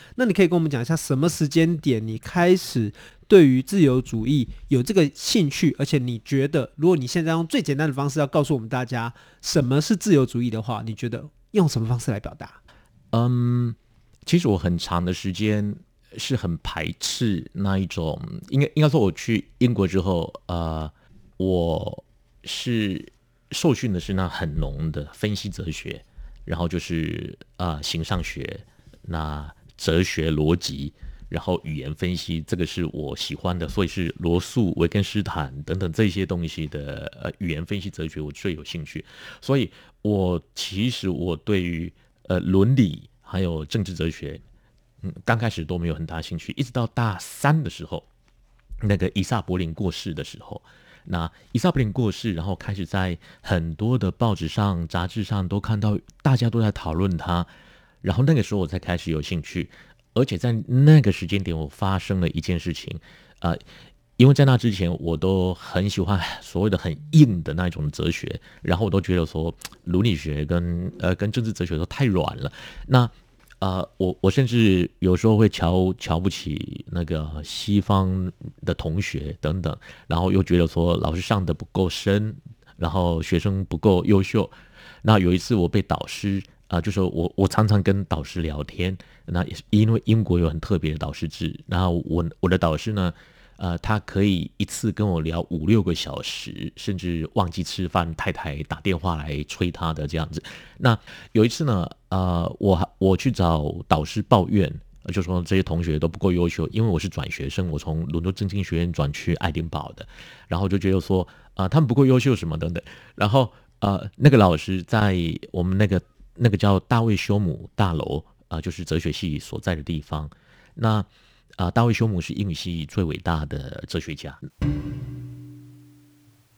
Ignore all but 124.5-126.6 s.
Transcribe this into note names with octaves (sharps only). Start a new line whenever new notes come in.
B2 D4